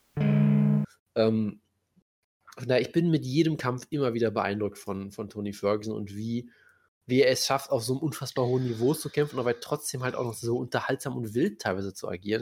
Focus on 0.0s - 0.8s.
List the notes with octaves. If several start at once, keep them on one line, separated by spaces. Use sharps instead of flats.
D3 G#3